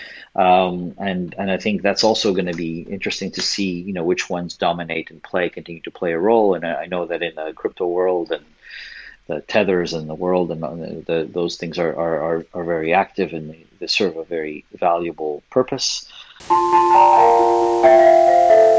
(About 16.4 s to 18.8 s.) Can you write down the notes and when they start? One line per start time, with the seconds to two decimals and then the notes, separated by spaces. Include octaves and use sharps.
16.50 F4 A5 C6
16.72 F4 A5 C6
16.90 A5
16.94 D5 G5 A#5
17.12 G5
17.16 A#4 F5 A5
17.39 F4
17.61 F4
17.83 F4 E5 G5
17.98 F5
18.05 F4 E5
18.27 C5 F5
18.49 A4 E5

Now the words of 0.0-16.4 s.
Um, and and I think that's also going to be interesting to see, you know, which ones dominate and play, continue to play a role. And I know that in the crypto world and the tethers in the world and the, the, those things are, are, are, very active and they, they serve a very valuable purpose.